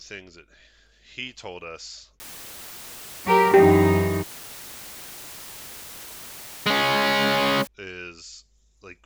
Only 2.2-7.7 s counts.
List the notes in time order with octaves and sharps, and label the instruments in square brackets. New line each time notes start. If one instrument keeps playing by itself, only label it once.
[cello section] F#3 G4 A#4
[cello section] F#2 E3 D#4 [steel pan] G4
[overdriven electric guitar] G#3 C#4